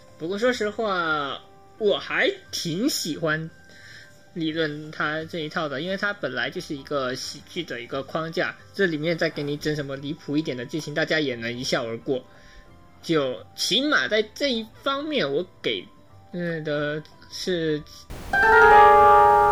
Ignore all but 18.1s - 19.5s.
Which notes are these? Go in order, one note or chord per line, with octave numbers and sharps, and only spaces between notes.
G5
A4
A#4
G#4
D5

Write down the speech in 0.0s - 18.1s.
不过说实话，我还挺喜欢理论他这一套的，因为他本来就是一个喜剧的一个框架，这里面再给你整什么离谱一点的剧情，大家也能一笑而过。就起码在这一方面，我给嗯的是